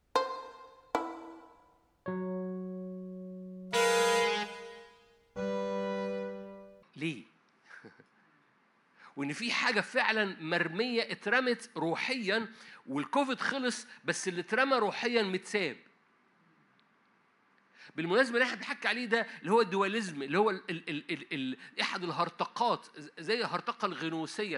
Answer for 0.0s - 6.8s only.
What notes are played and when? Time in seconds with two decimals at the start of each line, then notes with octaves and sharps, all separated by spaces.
0.16 C5
0.95 E4
2.06 F#3 C#5
3.74 G#3 A#4 B4 F5
5.37 G3 B4